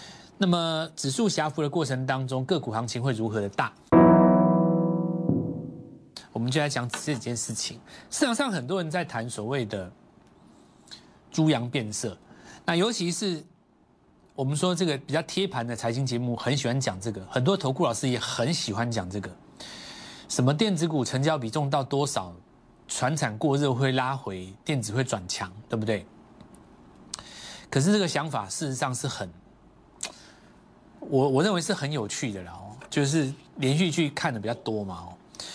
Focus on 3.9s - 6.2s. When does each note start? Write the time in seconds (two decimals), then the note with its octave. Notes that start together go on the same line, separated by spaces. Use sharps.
3.92 E3 F#3 B3 D#4 E4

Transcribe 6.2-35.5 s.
我们就来讲这件事情。市场上很多人在谈所谓的猪羊变色，那尤其是我们说这个比较贴盘的财经节目，很喜欢讲这个。很多投顾老师也很喜欢讲这个，什么电子股成交比重到多少，船产过热会拉回，电子会转强，对不对？可是这个想法事实上是很。我我认为是很有趣的啦，哦，就是连续剧看的比较多嘛，哦，